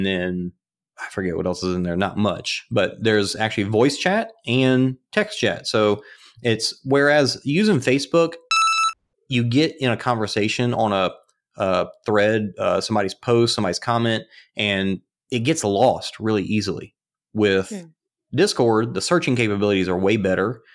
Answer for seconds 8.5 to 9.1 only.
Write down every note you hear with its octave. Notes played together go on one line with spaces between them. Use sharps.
E6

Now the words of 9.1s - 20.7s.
you get in a conversation on a, a thread, uh, somebody's post, somebody's comment, and it gets lost really easily. With Hmm. Discord, the searching capabilities are way better.